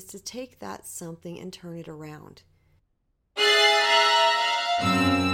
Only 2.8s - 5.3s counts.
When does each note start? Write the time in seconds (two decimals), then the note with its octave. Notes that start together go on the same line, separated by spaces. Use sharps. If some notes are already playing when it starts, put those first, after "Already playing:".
3.38 G#4 E5 F#6 A6 C7
3.83 E5 A#5 F#6
4.37 F5
4.79 F#2 C4 E6